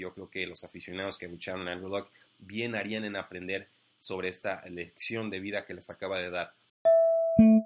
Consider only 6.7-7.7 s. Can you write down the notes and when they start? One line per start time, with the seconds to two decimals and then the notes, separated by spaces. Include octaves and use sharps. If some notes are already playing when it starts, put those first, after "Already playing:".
6.85 E5
7.39 A3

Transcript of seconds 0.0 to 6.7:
Yo creo que los aficionados que escucharon a Andrew Luck bien harían en aprender sobre esta lección de vida que les acaba de dar